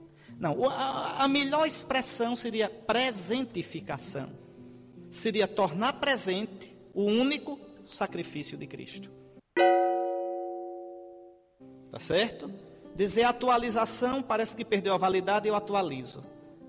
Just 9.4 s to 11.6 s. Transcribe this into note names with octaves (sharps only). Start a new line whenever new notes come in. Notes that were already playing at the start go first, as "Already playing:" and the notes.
F4 A#4 C#5 F#5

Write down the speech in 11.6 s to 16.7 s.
Tá certo? Dizer atualização parece que perdeu a validade, eu atualizo.